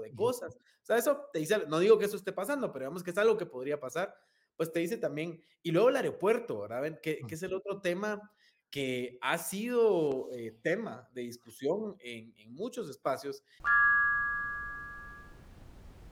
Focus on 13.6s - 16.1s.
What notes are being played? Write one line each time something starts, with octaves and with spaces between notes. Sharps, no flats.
D6 F6 G#6 A6